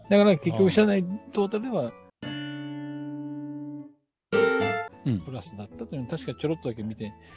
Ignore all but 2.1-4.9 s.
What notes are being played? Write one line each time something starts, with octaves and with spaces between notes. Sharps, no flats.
C#3 D4
C4 G4 A4 A#4
A4 F5 F#5 A5